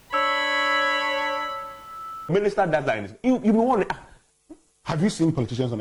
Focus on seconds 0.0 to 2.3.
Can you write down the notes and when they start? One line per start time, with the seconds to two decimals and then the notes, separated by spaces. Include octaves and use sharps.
0.14 D4 C#5 B5 E6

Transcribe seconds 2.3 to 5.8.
minister does that, you you want ah, to, have you seen politicians on